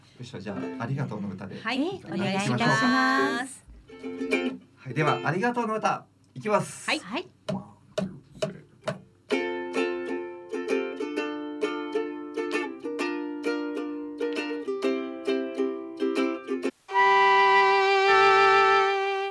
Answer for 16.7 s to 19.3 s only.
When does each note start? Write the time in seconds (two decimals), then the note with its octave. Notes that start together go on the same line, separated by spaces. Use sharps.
16.95 G4 B5
18.09 A4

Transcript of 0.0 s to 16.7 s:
いしょじゃあありがとうの歌で。はい。ええお願いいたしお願いします。はい、ではありがとうの歌いきます。はい。はい。